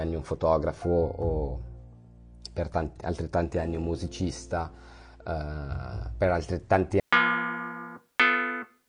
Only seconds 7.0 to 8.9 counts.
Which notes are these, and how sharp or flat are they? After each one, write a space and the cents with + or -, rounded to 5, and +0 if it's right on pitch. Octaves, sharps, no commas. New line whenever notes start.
F3 -35 A#3 +40 F4 +0
B3 +15 F4 -20 A4 +0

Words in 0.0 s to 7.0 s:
anni un fotografo o per tanti, altrettanti anni un musicista uh, per altrettanti